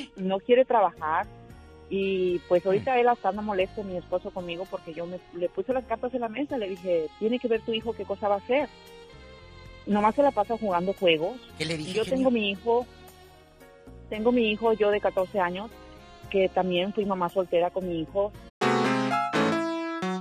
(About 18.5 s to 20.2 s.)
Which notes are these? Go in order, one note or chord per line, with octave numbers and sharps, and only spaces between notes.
C3 A3 B3 F#4 G#4
C3 G#3 C4
F5 G#5 E6
G#1 G#2 E3 A3 C#4
E4
F#3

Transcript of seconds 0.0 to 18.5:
no quiere trabajar y pues ahorita él hasta anda molesto mi esposo conmigo porque yo me, le puse las cartas en la mesa, le dije, tiene que ver tu hijo qué cosa va a hacer. Nomás se la pasa jugando juegos. ¿Qué le dije, Yo tengo mi hijo, tengo mi hijo yo de 14 años, que también fui mamá soltera con mi hijo.